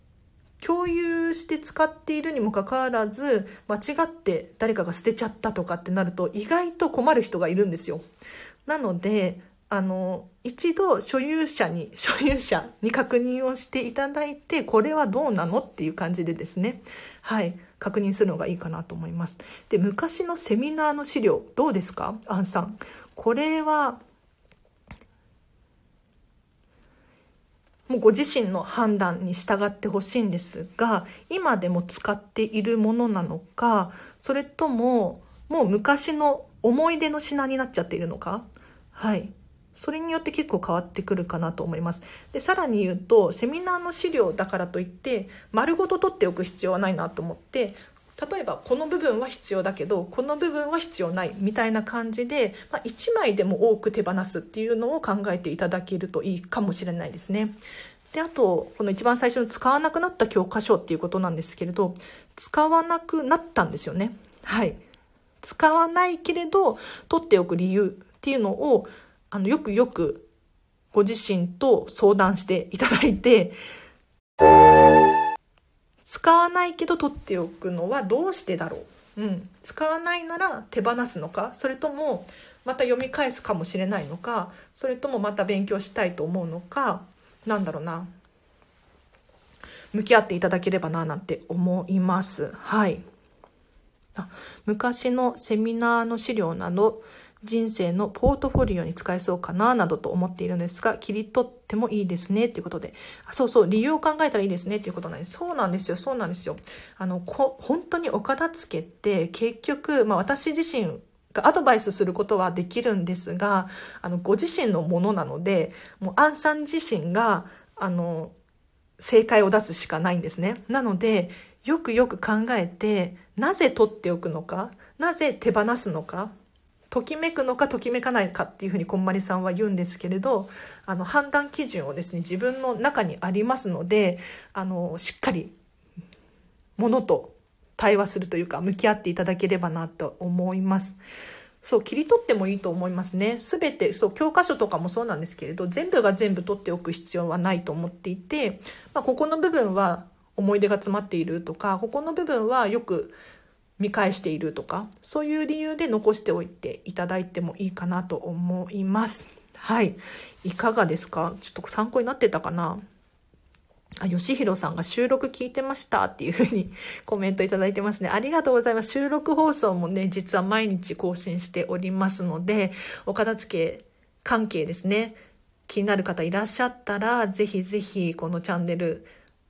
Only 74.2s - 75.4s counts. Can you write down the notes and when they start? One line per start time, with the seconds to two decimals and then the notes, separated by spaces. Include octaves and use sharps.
74.41 D#2 A5